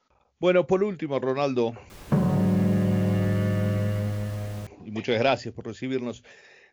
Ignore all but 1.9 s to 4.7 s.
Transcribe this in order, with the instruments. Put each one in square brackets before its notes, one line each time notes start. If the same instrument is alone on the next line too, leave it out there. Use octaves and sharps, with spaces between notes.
[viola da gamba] G#2 [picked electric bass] D3 F#3 G#3